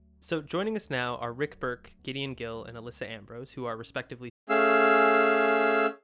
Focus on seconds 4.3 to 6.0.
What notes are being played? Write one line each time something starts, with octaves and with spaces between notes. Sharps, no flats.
A3 C#4 G#4 F5 E6